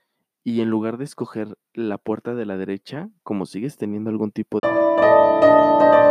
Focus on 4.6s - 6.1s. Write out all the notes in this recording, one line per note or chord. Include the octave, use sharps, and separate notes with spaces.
E4 D5
D5
A4 D#5
D4 D#5
C5 D#5
D5